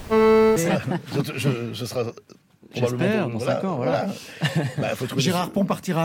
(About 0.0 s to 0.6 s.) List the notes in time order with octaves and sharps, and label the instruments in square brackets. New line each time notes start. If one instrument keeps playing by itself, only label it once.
[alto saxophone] A3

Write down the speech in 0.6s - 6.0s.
sera, je, je- ce sera probablement. J'espère, dans cinq ans, voilà. Bah, faut trouver Gérard Pont partira